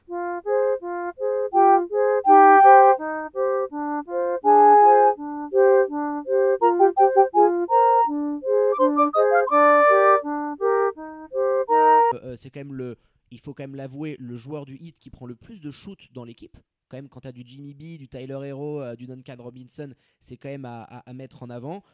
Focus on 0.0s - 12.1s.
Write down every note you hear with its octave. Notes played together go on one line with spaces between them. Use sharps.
F4
G#4 C5
F4
G#4 C5
F4 G4 G5
G#4 C5
D#4 G4 G5
G4 C5
D#4
G4 C5
D4
F4 C5
D4 G#4 G#5
F4 C5
D4
G4 C5
D4
G4 C5
F4 A#4 A#5
G4 G5
G4 C5 G5
G4 G5
F4 G#4 G#5
A#4 C5 A#5
D4
G#4 C5
D6
D4 C5 C6
D5 D6
G#4 C5 D#5 D#6
F5 F6
C6
D4 D5 D6
G4 A#4
D4
G4 A#4
D#4
G4 C5
D#4 A#4 A#5